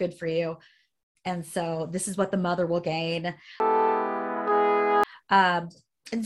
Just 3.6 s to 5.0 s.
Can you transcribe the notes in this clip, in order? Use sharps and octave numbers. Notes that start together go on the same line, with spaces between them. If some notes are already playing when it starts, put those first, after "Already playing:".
Already playing: G#3 B3 E4 G4 A4
G#3 B3 E4 G#4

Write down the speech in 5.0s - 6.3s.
Um, and